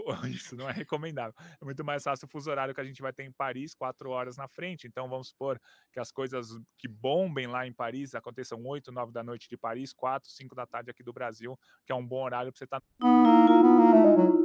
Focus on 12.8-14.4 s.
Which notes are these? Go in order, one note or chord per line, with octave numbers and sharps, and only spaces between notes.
B3 D#4
A#3 E4
A#3 F4
B3
A#3
A3
G#3
F#3